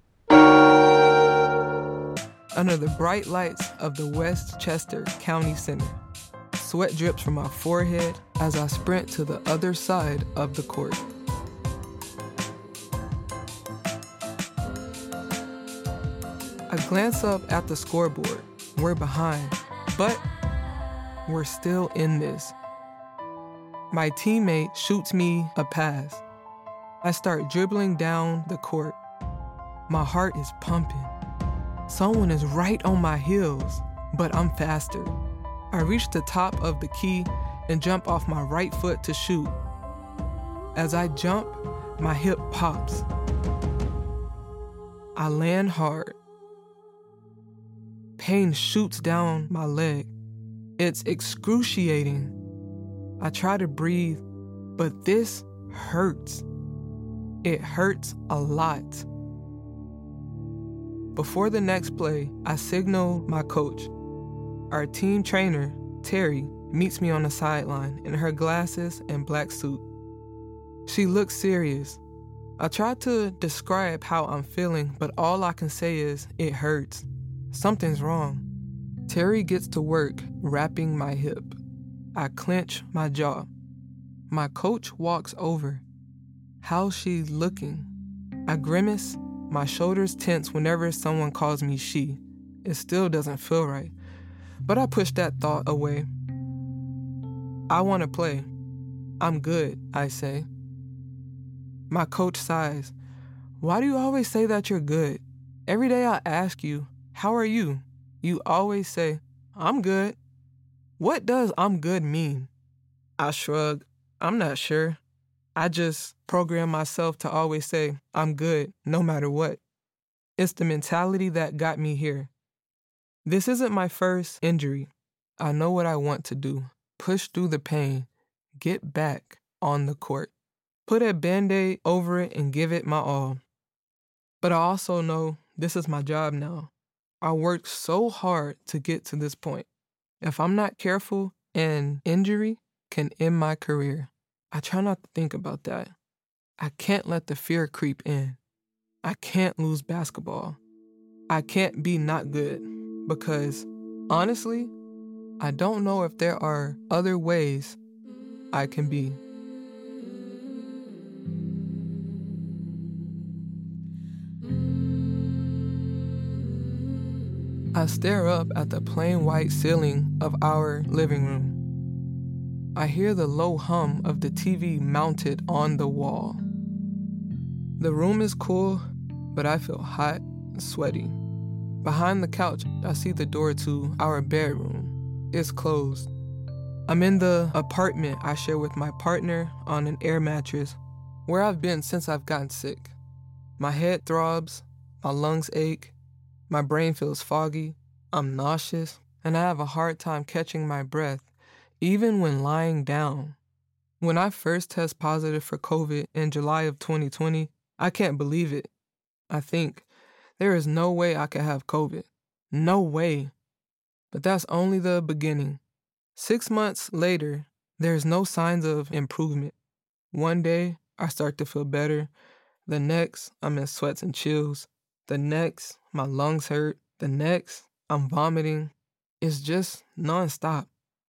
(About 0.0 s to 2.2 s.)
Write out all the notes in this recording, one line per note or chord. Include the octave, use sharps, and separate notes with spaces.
D2 D#4 A#4 C#5 G5 F6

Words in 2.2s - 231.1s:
under the bright lights of the Westchester County Center. Sweat drips from my forehead as I sprint to the other side of the court. I glance up at the scoreboard. We're behind, but we're still in this. My teammate shoots me a pass. I start dribbling down the court. My heart is pumping. Someone is right on my heels, but I'm faster. I reach the top of the key and jump off my right foot to shoot. As I jump, my hip pops. I land hard. Pain shoots down my leg. It's excruciating. I try to breathe, but this hurts. It hurts a lot. Before the next play, I signal my coach. Our team trainer, Terry, meets me on the sideline in her glasses and black suit. She looks serious. I try to describe how I'm feeling, but all I can say is it hurts. Something's wrong. Terry gets to work wrapping my hip. I clench my jaw. My coach walks over. How's she looking? I grimace My shoulders tense whenever someone calls me she. It still doesn't feel right. But I push that thought away. I want to play. I'm good, I say. My coach sighs. Why do you always say that you're good? Every day I ask you, How are you? You always say, I'm good. What does I'm good mean? I shrug. I'm not sure. I just program myself to always say, I'm good, no matter what. It's the mentality that got me here. This isn't my first injury. I know what I want to do push through the pain, get back on the court, put a band aid over it, and give it my all. But I also know this is my job now. I worked so hard to get to this point. If I'm not careful, an injury can end my career. I try not to think about that. I can't let the fear creep in. I can't lose basketball. I can't be not good because honestly, I don't know if there are other ways I can be. I stare up at the plain white ceiling of our living room. I hear the low hum of the TV mounted on the wall. The room is cool, but I feel hot and sweaty. Behind the couch, I see the door to our bedroom. It's closed. I'm in the apartment I share with my partner on an air mattress where I've been since I've gotten sick. My head throbs, my lungs ache, my brain feels foggy, I'm nauseous, and I have a hard time catching my breath even when lying down. When I first test positive for COVID in July of 2020, I can't believe it. I think there is no way I could have COVID. No way. But that's only the beginning. Six months later, there's no signs of improvement. One day, I start to feel better. The next, I'm in sweats and chills. The next, my lungs hurt. The next, I'm vomiting. It's just nonstop.